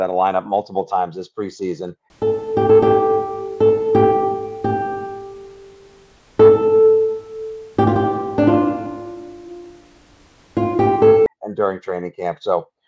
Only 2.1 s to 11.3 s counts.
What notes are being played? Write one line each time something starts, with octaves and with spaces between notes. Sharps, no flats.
A4
G4
A4
G4
A4
G4
G4
A4
G4
F4
G4
D4
F4
F4
G4
A4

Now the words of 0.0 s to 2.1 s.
lineup multiple times this preseason